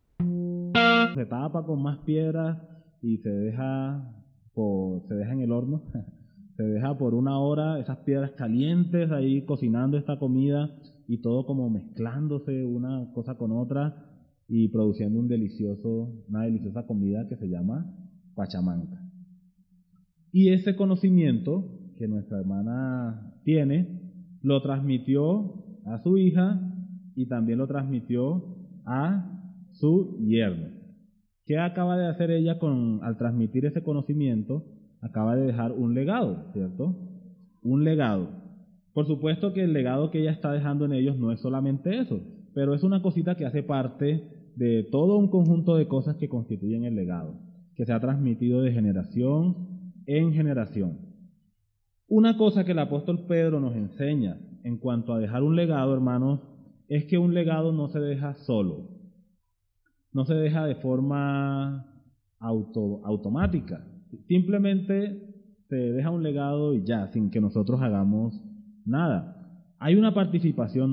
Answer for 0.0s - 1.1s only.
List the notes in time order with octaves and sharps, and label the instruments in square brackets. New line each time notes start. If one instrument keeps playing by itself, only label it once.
[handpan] F3
[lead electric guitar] A#3 [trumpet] F5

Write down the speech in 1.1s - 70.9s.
se tapa con más piedras y se deja por, se deja en el horno, se deja por una hora esas piedras calientes ahí cocinando esta comida y todo como mezclándose una cosa con otra y produciendo un delicioso, una deliciosa comida que se llama pachamanca. Y ese conocimiento que nuestra hermana tiene, lo transmitió a su hija y también lo transmitió a su yerno. ¿Qué acaba de hacer ella con, al transmitir ese conocimiento? Acaba de dejar un legado, ¿cierto? Un legado. Por supuesto que el legado que ella está dejando en ellos no es solamente eso, pero es una cosita que hace parte de todo un conjunto de cosas que constituyen el legado, que se ha transmitido de generación en generación. Una cosa que el apóstol Pedro nos enseña en cuanto a dejar un legado, hermanos, es que un legado no se deja solo, no se deja de forma auto, automática, simplemente se deja un legado y ya, sin que nosotros hagamos nada. Hay una participación